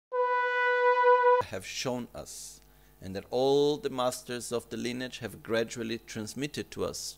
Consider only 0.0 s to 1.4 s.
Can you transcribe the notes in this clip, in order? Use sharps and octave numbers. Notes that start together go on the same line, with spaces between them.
B4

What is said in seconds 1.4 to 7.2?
have shown us, and that all the masters of the lineage have gradually transmitted to us,